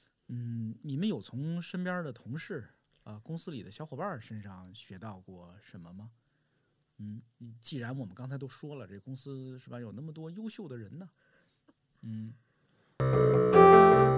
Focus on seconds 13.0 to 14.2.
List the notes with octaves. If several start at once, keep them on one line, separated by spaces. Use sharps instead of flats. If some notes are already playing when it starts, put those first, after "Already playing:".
Already playing: C2
B1
B1
F2 G4
A3
C2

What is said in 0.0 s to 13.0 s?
嗯，你们有从身边的同事啊、公司里的小伙伴身上学到过什么吗？嗯，既然我们刚才都说了，这公司是吧，有那么多优秀的人呢，嗯